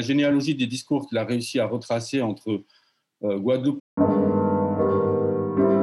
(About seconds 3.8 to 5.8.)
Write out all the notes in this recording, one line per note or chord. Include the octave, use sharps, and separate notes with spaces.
G2 D#3 G#3 B3
G#2 D#3 G3 B3
G3 C4 E4